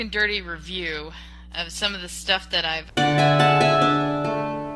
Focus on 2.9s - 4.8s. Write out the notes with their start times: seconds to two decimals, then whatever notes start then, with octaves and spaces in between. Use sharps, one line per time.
2.97 D3 D5 F#5
3.18 E5 G#5
3.39 G#3 F#5 A5
3.61 E5 G#5
3.82 D4
4.24 A3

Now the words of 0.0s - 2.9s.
and dirty review of some of the stuff that I've